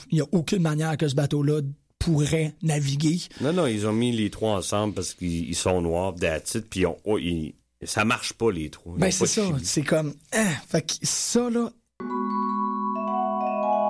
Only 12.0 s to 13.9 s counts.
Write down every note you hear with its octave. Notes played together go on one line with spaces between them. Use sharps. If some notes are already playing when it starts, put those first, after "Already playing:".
Already playing: G#3 B3 F#4 C#6
B5
C#6
C#6
B5
E5
F#5
D#5
E5
G#5
F#5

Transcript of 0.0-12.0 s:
Il y a aucune manière que ce bateau-là pourrait naviguer. Non, non, ils ont mis les trois ensemble parce qu'ils ils sont noirs, it, puis ils ont- oh, ils- ça marche pas les trois. Ils Ben c'est ça, c'est comme hein, fait que ça là,